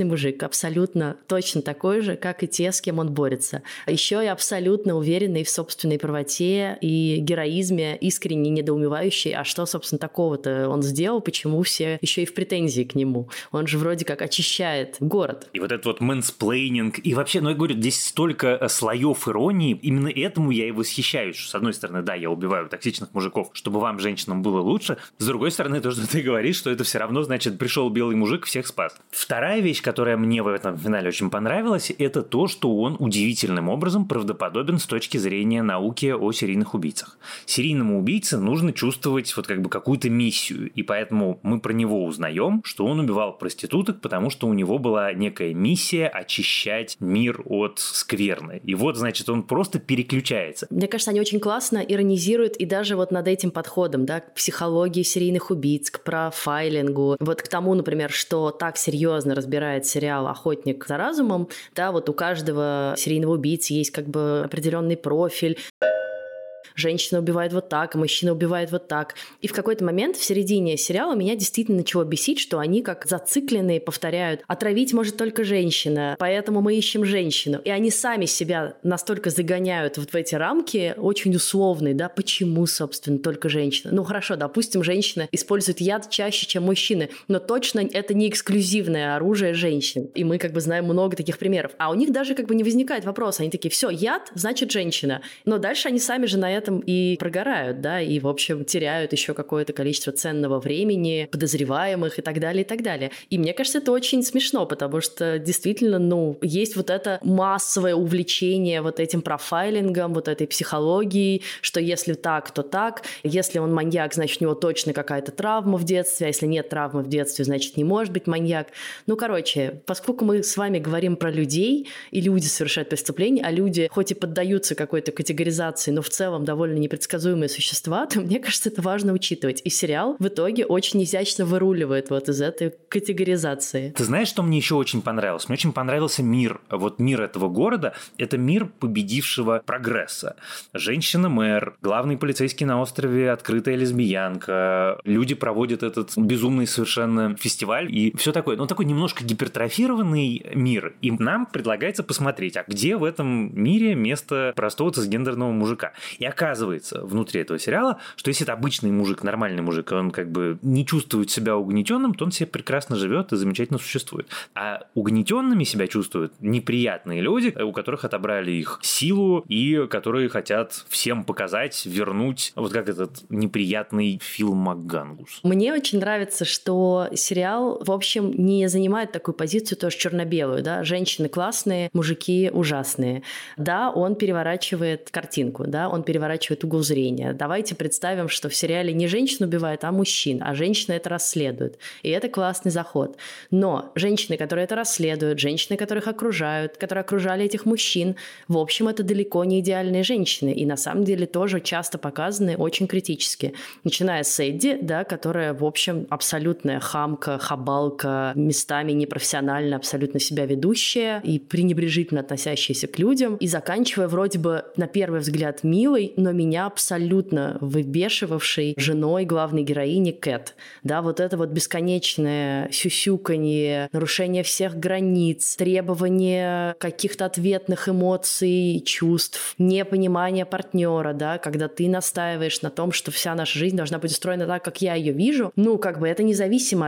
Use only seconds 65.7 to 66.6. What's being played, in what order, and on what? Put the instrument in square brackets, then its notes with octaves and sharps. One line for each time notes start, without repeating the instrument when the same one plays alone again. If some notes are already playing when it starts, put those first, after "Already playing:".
[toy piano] C5 D#5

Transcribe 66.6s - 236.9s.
женщина убивает вот так, мужчина убивает вот так. И в какой-то момент в середине сериала меня действительно начало бесить, что они как зацикленные повторяют «отравить может только женщина, поэтому мы ищем женщину». И они сами себя настолько загоняют вот в эти рамки, очень условные, да, почему, собственно, только женщина. Ну хорошо, допустим, женщина использует яд чаще, чем мужчины, но точно это не эксклюзивное оружие женщин. И мы как бы знаем много таких примеров. А у них даже как бы не возникает вопроса. Они такие, все, яд, значит женщина. Но дальше они сами же на этом и прогорают, да, и, в общем, теряют еще какое-то количество ценного времени, подозреваемых и так далее, и так далее. И мне кажется, это очень смешно, потому что действительно, ну, есть вот это массовое увлечение вот этим профайлингом, вот этой психологией, что если так, то так, если он маньяк, значит, у него точно какая-то травма в детстве, а если нет травмы в детстве, значит, не может быть маньяк. Ну, короче, поскольку мы с вами говорим про людей, и люди совершают преступления, а люди хоть и поддаются какой-то категоризации, но в целом довольно непредсказуемые существа, то мне кажется, это важно учитывать. И сериал в итоге очень изящно выруливает вот из этой категоризации. Ты знаешь, что мне еще очень понравилось? Мне очень понравился мир. Вот мир этого города– это мир победившего прогресса. Женщина-мэр, главный полицейский на острове, открытая лесбиянка. Люди проводят этот безумный совершенно фестиваль и все такое. Ну, такой немножко гипертрофированный мир. И нам предлагается посмотреть, а где в этом мире место простого цисгендерного мужика. И оказывается, внутри этого сериала, что если это обычный мужик, нормальный мужик, он как бы не чувствует себя угнетенным, то он себе прекрасно живет и замечательно существует. А угнетенными себя чувствуют неприятные люди, у которых отобрали их силу и которые хотят всем показать, вернуть, вот как этот неприятный Фил МакГангус. Мне очень нравится, что сериал, в общем, не занимает такую позицию тоже черно-белую, да, женщины классные, мужики ужасные. Да, он переворачивает картинку, да, он переворачивает угол зрения. Давайте представим, что в сериале не женщин убивает, а мужчин, а женщина это расследует. И это классный заход. Но женщины, которые это расследуют, женщины, которых окружают, которые окружали этих мужчин, в общем, это далеко не идеальные женщины. И на самом деле тоже часто показаны очень критически. Начиная с Эдди, да, которая, в общем, абсолютная хамка, хабалка, местами непрофессионально абсолютно себя ведущая и пренебрежительно относящаяся к людям, и заканчивая вроде бы на первый взгляд милой, но меня абсолютно выбешивавшей женой главной героини Кэт. Да, вот это вот бесконечное сюсюканье, нарушение всех границ, требование каких-то ответных эмоций, чувств, непонимание партнера, да, когда ты настаиваешь на том, что вся наша жизнь должна быть устроена так, как я ее вижу, ну, как бы это независимо